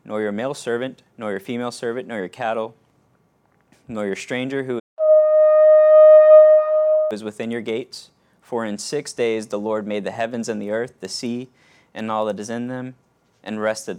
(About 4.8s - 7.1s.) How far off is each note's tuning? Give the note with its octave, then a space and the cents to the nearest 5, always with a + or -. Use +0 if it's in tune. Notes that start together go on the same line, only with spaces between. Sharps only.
D#5 -15